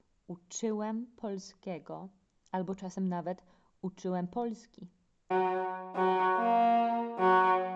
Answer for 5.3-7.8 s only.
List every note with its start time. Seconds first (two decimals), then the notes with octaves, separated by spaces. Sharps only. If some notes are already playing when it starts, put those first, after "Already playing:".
Already playing: F#3
5.95 F#3
6.37 A#3
7.19 F#3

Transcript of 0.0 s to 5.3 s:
Uczyłem polskiego, albo czasem nawet uczyłem polski.